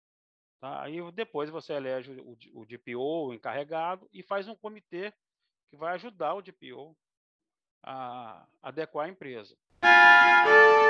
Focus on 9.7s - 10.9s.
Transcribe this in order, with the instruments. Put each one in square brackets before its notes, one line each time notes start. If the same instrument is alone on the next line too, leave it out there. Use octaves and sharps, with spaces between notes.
[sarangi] F4 [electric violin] G#5 B5
[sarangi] A4 [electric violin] D5 A5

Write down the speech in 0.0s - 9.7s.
Tá? Aí depois você elege o, o DPO, o encarregado, e faz um comitê que vai ajudar o DPO a adequar a empresa.